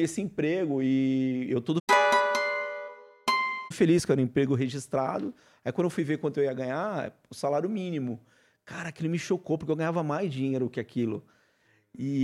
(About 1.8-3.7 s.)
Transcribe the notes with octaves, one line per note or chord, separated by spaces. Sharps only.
G#4 B4 D5 B5
B5
C6
C6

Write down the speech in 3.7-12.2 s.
feliz que era um emprego registrado. Aí quando eu fui ver quanto eu ia ganhar, o salário mínimo. Cara, aquilo me chocou, porque eu ganhava mais dinheiro que aquilo. E